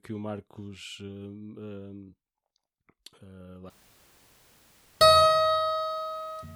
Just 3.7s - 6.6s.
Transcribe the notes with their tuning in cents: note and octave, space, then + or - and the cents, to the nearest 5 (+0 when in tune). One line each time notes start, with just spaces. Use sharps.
D#5 +30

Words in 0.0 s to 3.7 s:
que o Marcos. Um, Uh, lá